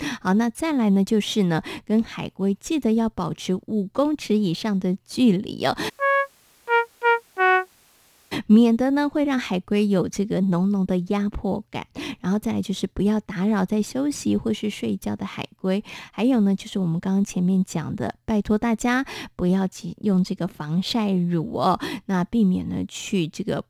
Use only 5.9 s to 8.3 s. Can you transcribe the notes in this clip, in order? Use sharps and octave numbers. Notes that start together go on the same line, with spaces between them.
C#5
A#4
A#4
F#4